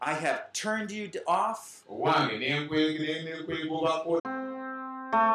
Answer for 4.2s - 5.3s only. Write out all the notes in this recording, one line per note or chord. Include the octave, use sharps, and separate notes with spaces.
C4
A3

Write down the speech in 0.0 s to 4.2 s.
I have turned you off. I